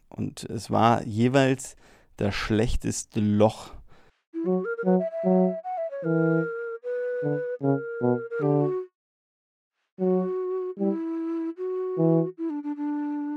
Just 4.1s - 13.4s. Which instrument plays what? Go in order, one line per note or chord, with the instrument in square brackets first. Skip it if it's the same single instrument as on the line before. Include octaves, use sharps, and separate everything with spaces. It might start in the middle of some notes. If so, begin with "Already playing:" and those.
[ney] E4
[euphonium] F#3 [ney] F#4
[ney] A#4
A#4
[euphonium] F#3 [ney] B4
[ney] E5
E5
[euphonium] F#3
[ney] F#5
E5
C#5
[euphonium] E3 [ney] A#4
[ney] B4
[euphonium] D3
[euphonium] C#3 [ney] A#4
[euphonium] B2
[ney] A#4
[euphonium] D3 [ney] G4
[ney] F#4
[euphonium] F#3 [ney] F#4
[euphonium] G3 [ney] E4
[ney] F#4
[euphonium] E3
[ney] E4
D4
D4
D4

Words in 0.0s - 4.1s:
Und es war jeweils das schlechteste Loch,